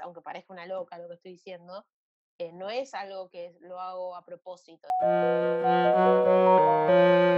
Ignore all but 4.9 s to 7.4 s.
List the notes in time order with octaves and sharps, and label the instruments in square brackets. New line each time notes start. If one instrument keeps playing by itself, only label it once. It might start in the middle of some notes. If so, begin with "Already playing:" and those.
Already playing: [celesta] F#5
[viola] F3 [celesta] D#5
[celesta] B4
B4
[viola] F3 [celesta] F#5
[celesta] D#5
[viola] F#3
[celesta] B4
[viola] F#3 [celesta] C#5
[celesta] A#5
[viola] D#3
[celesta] F5
[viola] F3 [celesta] C#5
[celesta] C#5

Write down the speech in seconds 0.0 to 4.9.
aunque parezca una loca lo que estoy diciendo. Eh, no es algo que lo hago a propósito,